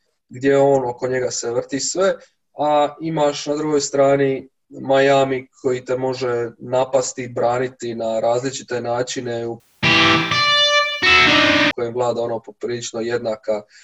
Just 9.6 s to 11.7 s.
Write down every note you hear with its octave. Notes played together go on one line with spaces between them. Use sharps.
E3 G4
D5
F#4 E5
D4 D#4